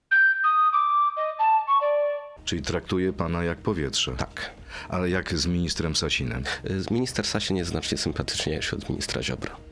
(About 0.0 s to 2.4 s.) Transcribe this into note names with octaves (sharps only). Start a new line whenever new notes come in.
G6
D#6
D6
D#5
A5
C#6
D5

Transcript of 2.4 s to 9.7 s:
Czyli traktuje pana jak powietrze? Tak. Ale jak z ministrem Sasinem? Z minister Sasin jest znacznie sympatyczniejszy od ministra Ziobro.